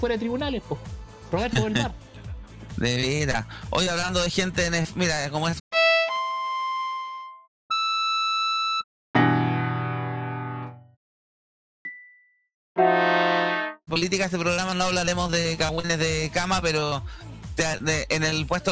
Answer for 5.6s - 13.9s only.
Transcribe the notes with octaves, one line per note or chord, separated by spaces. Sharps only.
E5
C6
E6
G2 B2 E3 F#5 A#6
B6
F3 A3 D#4 F#4 E5 F#5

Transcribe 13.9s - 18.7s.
política este programa, no hablaremos de cagüines de cama, pero de- de- en el puesto